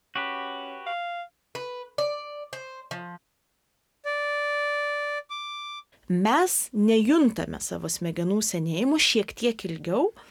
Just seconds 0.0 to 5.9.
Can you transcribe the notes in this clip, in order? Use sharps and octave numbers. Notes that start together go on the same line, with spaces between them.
C#4 F#4 G4 B4
F5
B4
D5
C5
F3
D5
D6